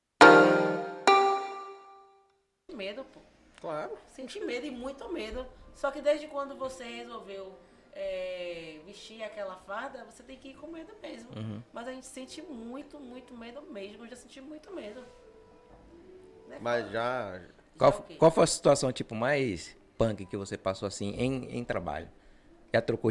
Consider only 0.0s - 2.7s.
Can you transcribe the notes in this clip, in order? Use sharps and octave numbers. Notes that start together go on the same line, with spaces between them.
D#3 F3 G3
G4